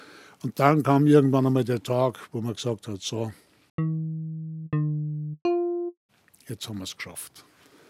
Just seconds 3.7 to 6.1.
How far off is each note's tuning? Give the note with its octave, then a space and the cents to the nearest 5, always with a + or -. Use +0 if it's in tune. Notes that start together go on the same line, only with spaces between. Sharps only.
D#3 +40
D3 +45
F4 -5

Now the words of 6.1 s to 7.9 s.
jetzt haben wir es geschafft.